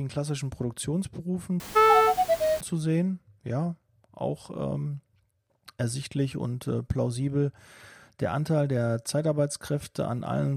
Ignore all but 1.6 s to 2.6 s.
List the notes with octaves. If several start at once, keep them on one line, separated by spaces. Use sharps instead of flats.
A4
G#5
F#5
F#5
F#5
E5
D#5